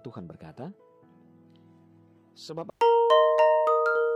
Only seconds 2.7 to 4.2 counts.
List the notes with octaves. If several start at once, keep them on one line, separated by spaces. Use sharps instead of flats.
A#4 A#5
D#5 C6
D#5 A#5
A#4 D#6
F6
A#4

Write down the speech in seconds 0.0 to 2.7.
Tuhan berkata, Sebab